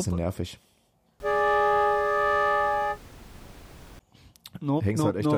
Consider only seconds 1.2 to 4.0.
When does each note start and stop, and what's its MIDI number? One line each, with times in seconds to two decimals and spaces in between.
1.24 2.91 68
1.24 2.91 74